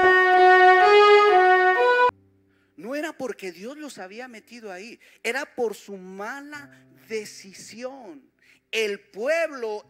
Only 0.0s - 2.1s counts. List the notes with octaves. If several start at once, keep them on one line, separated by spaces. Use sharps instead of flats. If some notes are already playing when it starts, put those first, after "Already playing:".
Already playing: F#4
F#4
G#4
F#4
B4